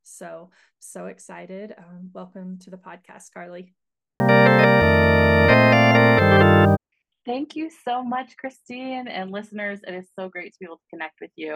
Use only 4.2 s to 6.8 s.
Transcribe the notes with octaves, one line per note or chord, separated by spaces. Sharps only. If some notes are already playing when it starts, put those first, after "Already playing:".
Already playing: C3 G3 A#3
A#4 D5
A4 C5
D#5
A#4 D5
F2 D#3 A3
A#2 A3 C4 C5 D#5
D5 F5
A#4 D5
G2 D#3 G3 A4 C5
G4
F4 A4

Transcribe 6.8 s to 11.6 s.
Thank you so much, Christine and listeners. It is so great to be able to connect with you.